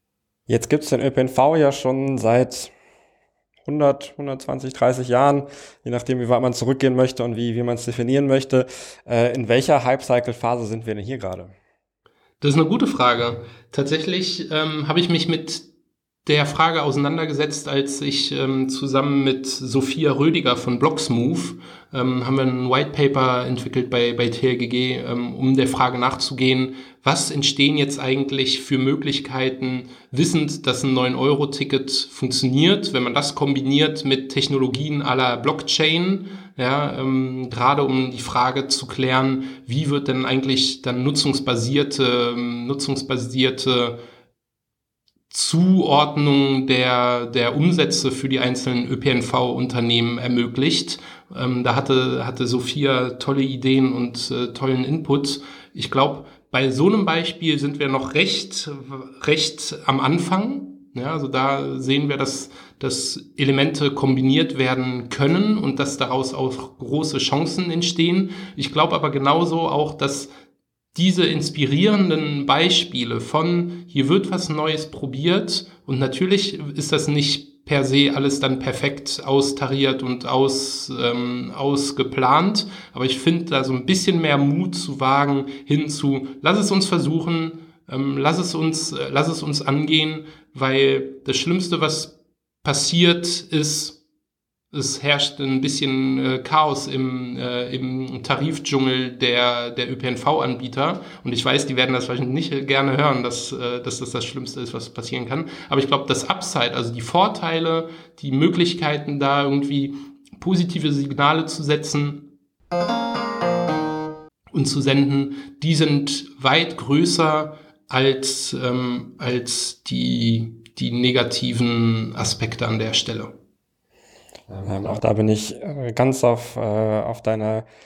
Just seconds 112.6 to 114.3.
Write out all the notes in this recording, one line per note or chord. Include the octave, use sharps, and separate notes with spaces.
F3
G#3
A#3 C#4
G#3 A#3
A#2 F3
D#3 D#4